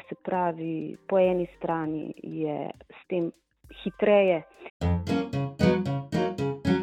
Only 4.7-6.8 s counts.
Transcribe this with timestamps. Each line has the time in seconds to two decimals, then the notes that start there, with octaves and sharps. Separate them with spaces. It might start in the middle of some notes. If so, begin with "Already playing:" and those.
4.81 F2
5.07 F3 A#3 C#4
5.33 C#3
5.59 F#3 B3 D#4
5.85 C#3
6.12 F#3 A#3 D#4
6.38 C#3
6.65 F#3 C#4